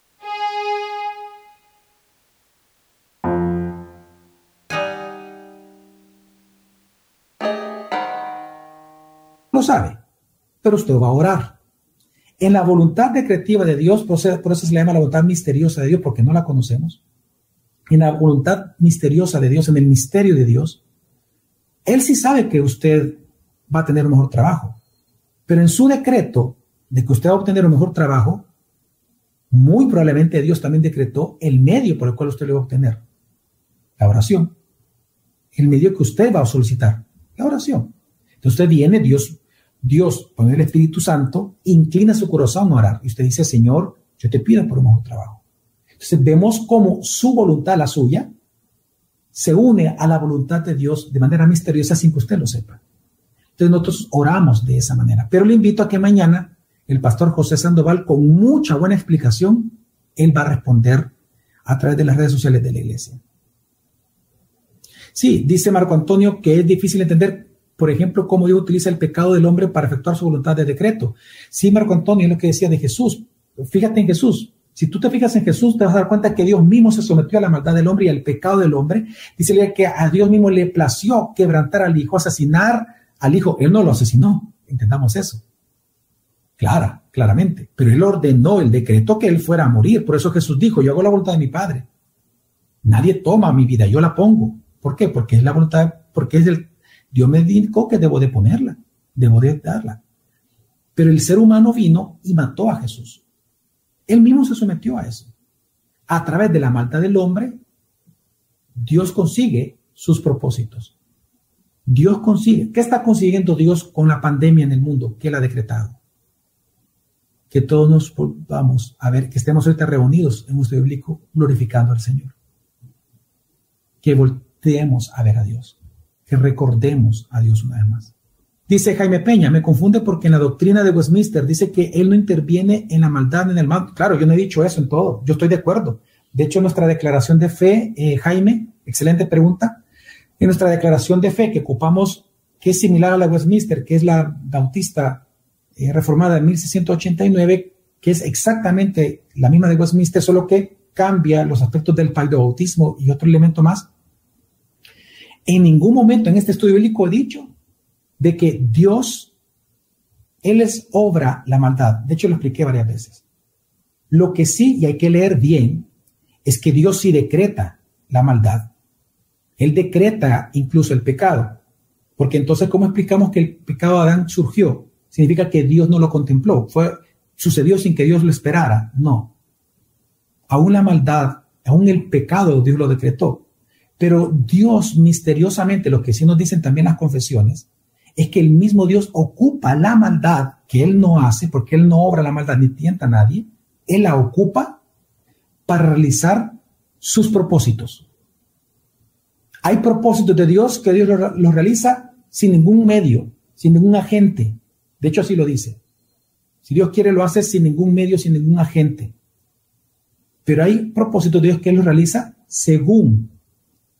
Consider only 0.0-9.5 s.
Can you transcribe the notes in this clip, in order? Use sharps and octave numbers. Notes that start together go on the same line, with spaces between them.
G#4
F2
G3 D#4 F#5 G#5
A3 G4 G#4 D#5
D#3 A#4 C5 F#5 B5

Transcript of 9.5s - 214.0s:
lo sabe, pero usted va a orar. En la voluntad decretiva de Dios, por eso, por se le llama la voluntad misteriosa de Dios, porque no la conocemos. En la voluntad misteriosa de Dios, en el misterio de Dios, Él sí sabe que usted va a tener un mejor trabajo. Pero en su decreto de que usted va a obtener un mejor trabajo, muy probablemente Dios también decretó el medio por el cual usted lo va a obtener. La oración. El medio que usted va a solicitar. La oración. Entonces usted viene, Dios, Dios, con el Espíritu Santo, inclina su corazón a orar. Y usted dice, Señor, yo te pido por un mejor trabajo. Entonces vemos cómo su voluntad, la suya, se une a la voluntad de Dios de manera misteriosa sin que usted lo sepa. Entonces nosotros oramos de esa manera. Pero le invito a que mañana el pastor José Sandoval, con mucha buena explicación, él va a responder a través de las redes sociales de la iglesia. Sí, dice Marco Antonio que es difícil entender, por ejemplo, cómo Dios utiliza el pecado del hombre para efectuar su voluntad de decreto. Sí, Marco Antonio es lo que decía de Jesús. Fíjate en Jesús. Si tú te fijas en Jesús, te vas a dar cuenta que Dios mismo se sometió a la maldad del hombre y al pecado del hombre. Dice que a Dios mismo le plació quebrantar al hijo, asesinar al hijo. Él no lo asesinó. Entendamos eso clara, claramente. Pero él ordenó, el decreto que él fuera a morir. Por eso Jesús dijo, yo hago la voluntad de mi Padre. Nadie toma mi vida, yo la pongo. ¿Por qué? Porque es la voluntad, porque es el, Dios me dijo que debo de ponerla, debo de darla. Pero el ser humano vino y mató a Jesús. Él mismo se sometió a eso. A través de la maldad del hombre, Dios consigue sus propósitos. Dios consigue. ¿Qué está consiguiendo Dios con la pandemia en el mundo que él ha decretado? Que todos nos vamos a ver, que estemos ahorita reunidos en nuestro bíblico glorificando al Señor. Que volteemos a ver a Dios, que recordemos a Dios una vez más. Dice Jaime Peña, me confunde porque en la doctrina de Westminster dice que él no interviene en la maldad, en el mal. Claro, yo no he dicho eso en todo, yo estoy de acuerdo. De hecho, nuestra declaración de fe, eh, Jaime, excelente pregunta, en nuestra declaración de fe que ocupamos, que es similar a la Westminster, que es la bautista eh, reformada en 1689, que es exactamente la misma de Westminster, solo que cambia los aspectos del bautismo y otro elemento más. En ningún momento en este estudio bíblico he dicho de que Dios Él es obra la maldad. De hecho, lo expliqué varias veces. Lo que sí, y hay que leer bien, es que Dios sí decreta la maldad. Él decreta incluso el pecado. Porque entonces, ¿cómo explicamos que el pecado de Adán surgió? Significa que Dios no lo contempló. Fue, sucedió sin que Dios lo esperara. No. Aún la maldad, aún el pecado, Dios lo decretó. Pero Dios misteriosamente, lo que sí nos dicen también las confesiones, es que el mismo Dios ocupa la maldad que Él no hace, porque Él no obra la maldad ni tienta a nadie, Él la ocupa para realizar sus propósitos. Hay propósitos de Dios que Dios los realiza sin ningún medio, sin ningún agente. De hecho, así lo dice. Si Dios quiere, lo hace sin ningún medio, sin ningún agente. Pero hay propósitos de Dios que Él los realiza según